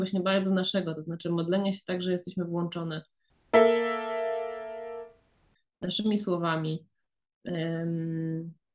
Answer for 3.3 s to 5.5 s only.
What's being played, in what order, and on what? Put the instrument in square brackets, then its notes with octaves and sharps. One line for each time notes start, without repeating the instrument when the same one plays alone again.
[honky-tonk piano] A#3 A4 E5